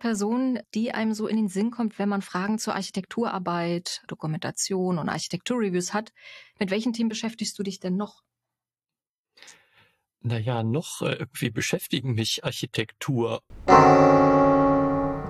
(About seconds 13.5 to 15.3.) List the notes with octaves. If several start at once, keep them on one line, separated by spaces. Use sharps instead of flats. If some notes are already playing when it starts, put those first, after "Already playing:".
F#2 D3 D#3 F#3 C4 C#4